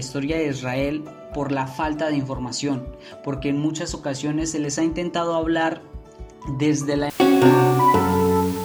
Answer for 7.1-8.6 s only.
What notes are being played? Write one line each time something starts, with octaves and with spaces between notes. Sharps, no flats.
C#4 F#4
C3 D4 F#4
B5
F#2 A4